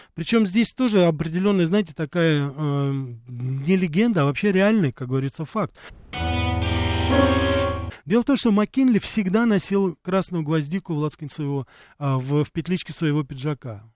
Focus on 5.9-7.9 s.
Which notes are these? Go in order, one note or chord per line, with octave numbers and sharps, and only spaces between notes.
E2 G#2 B3 F#5
G4 A#4
C4 C#4 C#5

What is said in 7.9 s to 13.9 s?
Дело в том, что Маккинли всегда носил красную гвоздику в лацкане своего, э, в, в петличке своего пиджака.